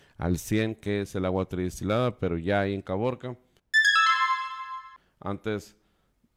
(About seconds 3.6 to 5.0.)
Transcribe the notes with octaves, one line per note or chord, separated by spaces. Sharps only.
A6
G#6
E6
C6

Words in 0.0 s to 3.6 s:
al 100 qué es el agua tridestilada, pero ya ahí en Caborca.